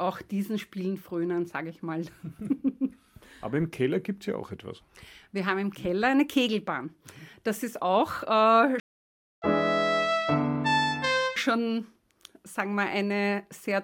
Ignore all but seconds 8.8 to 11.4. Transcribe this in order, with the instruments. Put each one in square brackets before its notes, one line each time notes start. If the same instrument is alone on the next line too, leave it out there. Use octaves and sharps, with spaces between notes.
[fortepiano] E3 G#3 D4 [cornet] E5
[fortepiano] E2 D3
[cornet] A5
C5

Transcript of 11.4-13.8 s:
schon, sagen wir, eine sehr